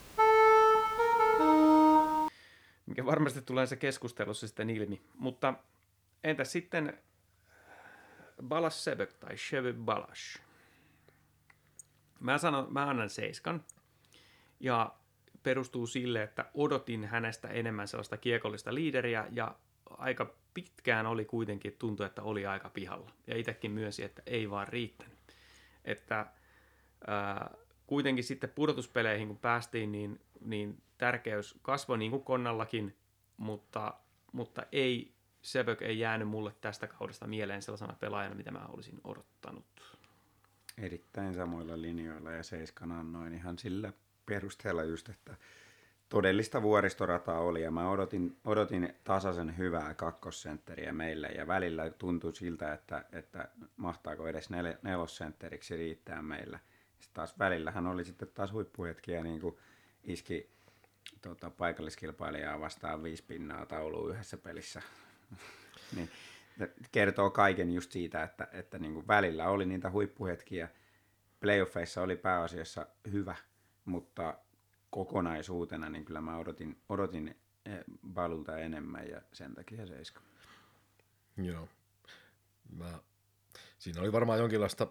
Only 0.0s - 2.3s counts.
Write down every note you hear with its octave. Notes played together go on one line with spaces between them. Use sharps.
A4
A#4
A4
D#4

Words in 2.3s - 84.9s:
Mikä varmasti tulee se keskustelussa sitten ilmi. Mutta entä sitten Balas Sebek tai Chevy Balash. Mä, sanon, mä annan seiskan. Ja perustuu sille, että odotin hänestä enemmän sellaista kiekollista liideriä ja aika pitkään oli kuitenkin, tuntui, että oli aika pihalla. Ja itsekin myönsi, että ei vaan riittänyt. Että ää, kuitenkin sitten pudotuspeleihin, kun päästiin, niin, niin tärkeys kasvoi niin kuin Konnallakin, mutta, mutta ei, Sebök ei jäänyt mulle tästä kaudesta mieleen sellaisena pelaajana, mitä mä olisin odottanut. Erittäin samoilla linjoilla ja seiskan annoin ihan sillä perusteella just, että todellista vuoristorataa oli ja mä odotin, odotin tasaisen hyvää kakkosentteriä meille ja välillä tuntui siltä, että, että mahtaako edes nel, nelossentteriksi riittää meillä. Sitten taas välillähän oli sitten taas huippuhetkiä, niin kuin iski tota, paikalliskilpailijaa vastaan viisi pinnaa tauluun yhdessä pelissä. niin, kertoo kaiken just siitä, että, että niin kuin välillä oli niitä huippuhetkiä. Playoffeissa oli pääasiassa hyvä, mutta kokonaisuutena niin kyllä mä odotin, odotin eh, Balulta enemmän ja sen takia seiska. Joo. Mä, siinä oli varmaan jonkinlaista